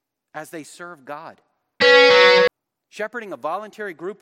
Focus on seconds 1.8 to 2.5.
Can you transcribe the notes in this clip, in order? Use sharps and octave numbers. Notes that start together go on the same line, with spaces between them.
C#4 B4
F#3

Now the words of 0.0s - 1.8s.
as they serve God.